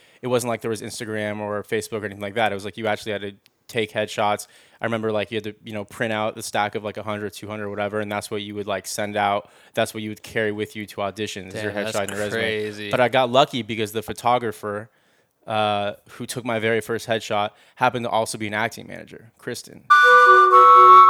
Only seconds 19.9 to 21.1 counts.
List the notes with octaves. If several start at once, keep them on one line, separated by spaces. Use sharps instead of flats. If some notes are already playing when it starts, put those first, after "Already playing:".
Already playing: D6 F#6
B4
F#4
B4 C#6 E6
F#4